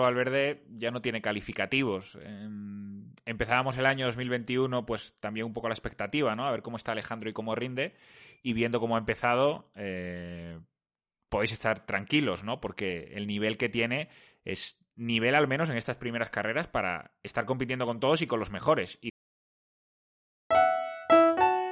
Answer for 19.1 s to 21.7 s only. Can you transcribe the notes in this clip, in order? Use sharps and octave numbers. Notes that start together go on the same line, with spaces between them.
E5 F#5
E4 E5
F#4 A5